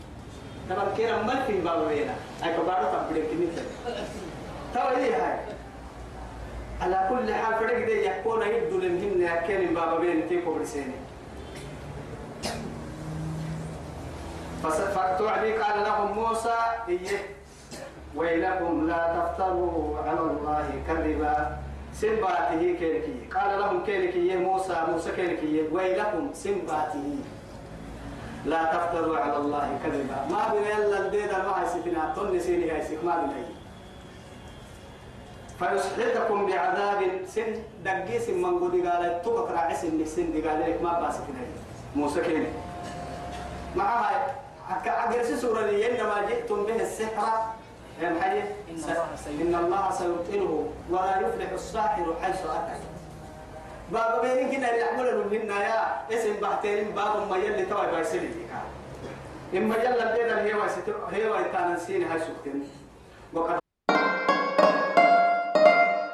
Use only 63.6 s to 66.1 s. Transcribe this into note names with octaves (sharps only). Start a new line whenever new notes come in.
A#4
C5
C#5
D#5
C#5
F5
D#5
F5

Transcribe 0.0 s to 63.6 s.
تبقى كيرا مال في بابا بينا أي كبارة تبدي كنيسة ترى هي هاي؟ على كل حال فرق دي يكون يبدو لمهن يكين بابا بين تيكو برسيني فتوعدي قال لهم موسى إيه؟ ويلكم لا تفتروا على الله كذبا. سنباته كيركي قال لهم كيركي موسى موسى كيركي ويلكم سنباته. لا تفتروا على الله كذبا. ما بين إلا الديدا ما يسفنا تن سيني هاي ما بين فيسحتكم بعذاب سن دقيس من قد قال تبقى راعس سن قال لك ما باسفنا موسى كين مع هاي أجلس سورة إنما جئتم به السحر. يا محي إن الله سيبطله ولا يفلح الساحر حيث أتى بابا بينك إن اللي عمله منا يا اسم بحتين بابا ما يلي توي بايسلي إما يلا بينا هي وايست هي وايتان سين هاي سكتين. وقد